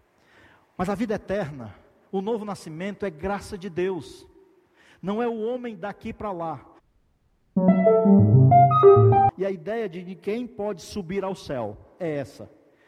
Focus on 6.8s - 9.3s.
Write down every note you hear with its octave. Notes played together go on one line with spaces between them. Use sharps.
F#3
E5
A4
G3
G#2
C3
F5
D#6
G4
A2
G5